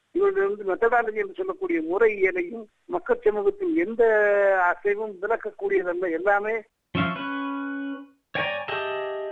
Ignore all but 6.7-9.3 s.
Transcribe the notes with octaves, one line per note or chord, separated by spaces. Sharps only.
F3 C#4 E5 F5
C#4 B4
C#5 D5 G5 G#5 A#5
G4 G#4 D#5 E5 A5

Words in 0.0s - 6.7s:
இவர்கள் வந்து மெத்தடாலஜி என்று சொல்லக்கூடிய முறையியலையும் மக்கள் சமூகத்தின் எந்த அசைவும் விளக்கக்கூடியதல்ல. எல்லாமே